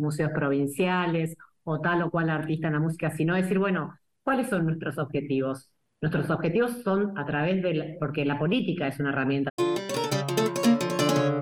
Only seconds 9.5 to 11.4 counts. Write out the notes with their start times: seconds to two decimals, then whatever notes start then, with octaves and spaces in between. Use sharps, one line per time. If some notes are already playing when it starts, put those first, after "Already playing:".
9.58 D3 F3 F4
9.76 G3
9.89 C#5
9.94 D3 A#4
10.04 A4
10.11 C#3 G3 G4
10.28 F3
10.37 A3 A4
10.46 C#3
10.56 C#5
10.63 D3 A#3 A#4
10.81 F3
10.90 C#5
10.99 D3 D5
11.09 C#4 C#5
11.16 C#3